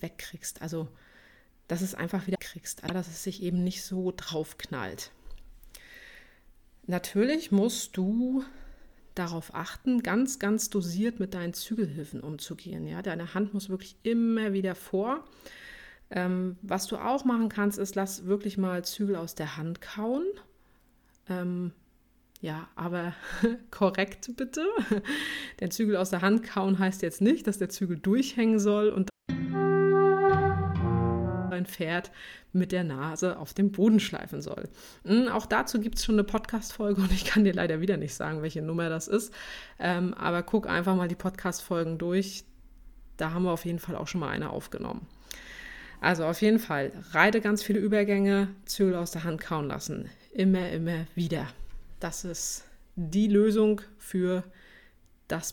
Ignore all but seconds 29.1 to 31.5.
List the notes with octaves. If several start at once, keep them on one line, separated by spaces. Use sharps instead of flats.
E3 C4
G4
F#2 D#3 E3
F2 A#2
F#3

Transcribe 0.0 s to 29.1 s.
wegkriegst. Also, dass es einfach wieder kriegst, dass es sich eben nicht so draufknallt. Natürlich musst du darauf achten, ganz, ganz dosiert mit deinen Zügelhilfen umzugehen. Ja? Deine Hand muss wirklich immer wieder vor. Ähm, was du auch machen kannst, ist, lass wirklich mal Zügel aus der Hand kauen. Ähm, ja, aber korrekt bitte. Der Zügel aus der Hand kauen heißt jetzt nicht, dass der Zügel durchhängen soll und